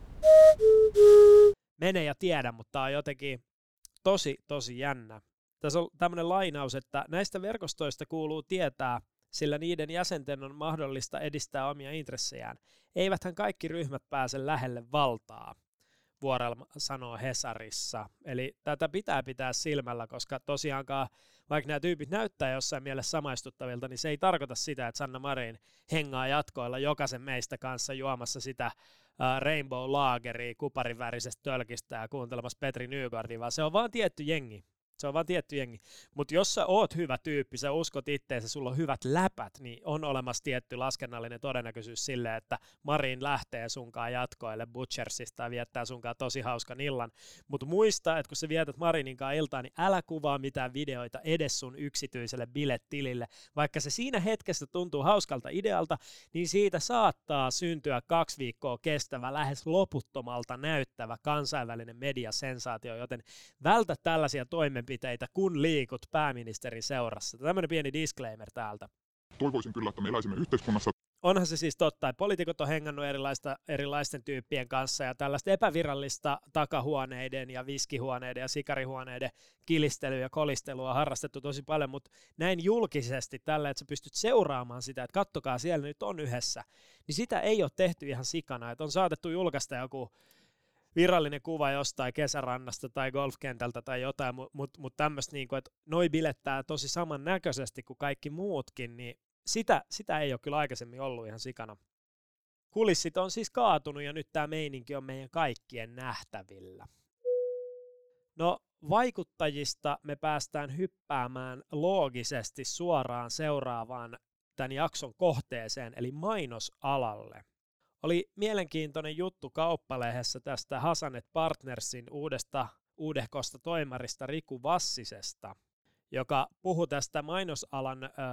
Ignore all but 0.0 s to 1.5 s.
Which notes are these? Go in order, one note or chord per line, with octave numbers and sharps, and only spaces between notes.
D#5
A4
G#4